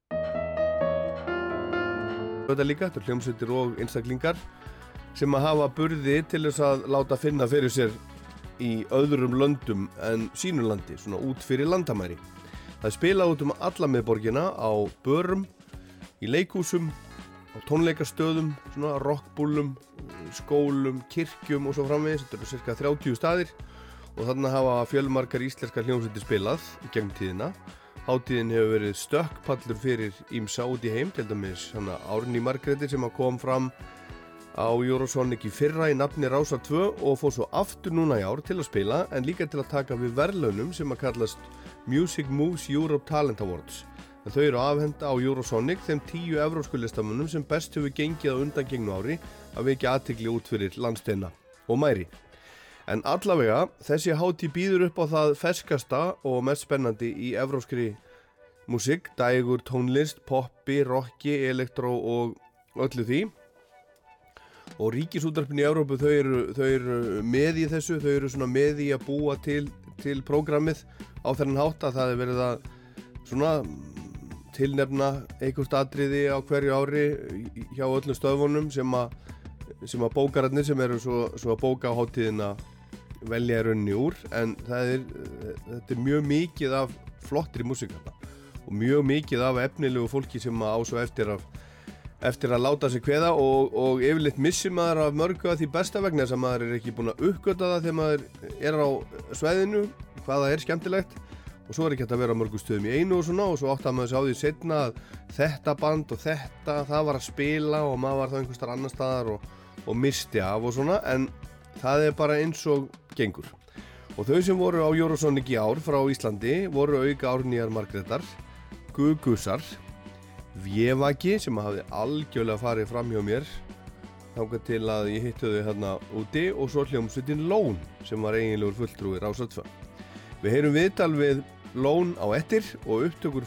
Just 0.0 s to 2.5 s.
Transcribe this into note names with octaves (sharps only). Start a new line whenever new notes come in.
E2 D#5
E2 E5
E3 D#5
E2 C#5
E3
G3 F4
G#2 E4
G#2 F4
A2
A3